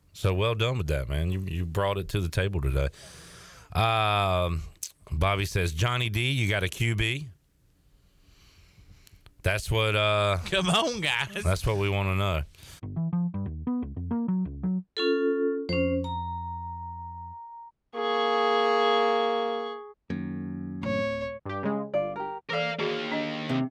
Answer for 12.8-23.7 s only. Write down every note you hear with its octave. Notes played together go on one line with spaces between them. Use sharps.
G1
E3
F3
G2
D#2
B3
C#2
F2
A#3
F#3
C#2
F#3
C#4 F4 A4
F2 C#4 C5
A#5
A#3 G#4 C#6
F#2 D#3 A#3
D1 C#5
G2 G4
C#3 G#3
G1 F4 D5
G4 A#4
E3 A4 A#4 D5 F5
D#2 A#3 F#4 G#4
D4 D#5
C3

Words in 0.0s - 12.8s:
So well done with that, man. You you brought it to the table today. Um, Bobby says, Johnny D, you got a QB. That's what uh Come on, guys. that's what we want to know.